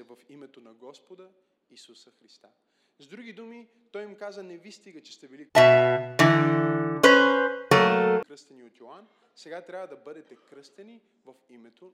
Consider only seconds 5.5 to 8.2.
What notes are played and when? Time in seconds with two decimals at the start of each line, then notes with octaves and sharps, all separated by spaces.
5.55 B2 E5 A5
6.19 D3 E3
7.03 C#4 B4 C5
7.71 F#3 A3 A#3 A4